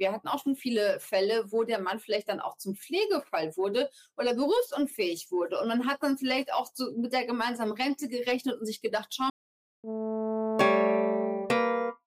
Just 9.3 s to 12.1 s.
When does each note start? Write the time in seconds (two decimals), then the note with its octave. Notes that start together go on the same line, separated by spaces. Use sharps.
9.85 A3
10.59 G3 C#5
11.50 A#3 B4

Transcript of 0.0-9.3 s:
Wir hatten auch schon viele Fälle, wo der Mann vielleicht dann auch zum Pflegefall wurde oder berufsunfähig wurde. Und man hat dann vielleicht auch so mit der gemeinsamen Rente gerechnet und sich gedacht, schau